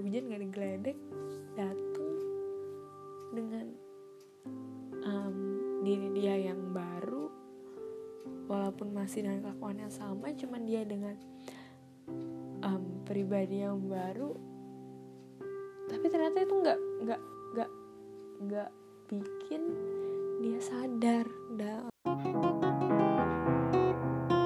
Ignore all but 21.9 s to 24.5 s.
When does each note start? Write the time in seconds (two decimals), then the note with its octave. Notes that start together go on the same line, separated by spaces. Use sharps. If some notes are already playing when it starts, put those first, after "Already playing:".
22.05 C#3 F4
22.25 F#4
22.34 E3 G#3
22.43 F4
22.62 C#3 F#4
22.81 F#4
22.89 E3 G#3
22.99 G4
23.18 E2
23.46 C3 E3
23.73 E2 F#4
24.02 C3 E3
24.30 F4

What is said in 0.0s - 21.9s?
hujan nggak ada datang dengan um, diri dia yang baru walaupun masih dengan kelakuan yang sama cuman dia dengan um, pribadi yang baru tapi ternyata itu nggak nggak nggak nggak bikin dia sadar. Dalam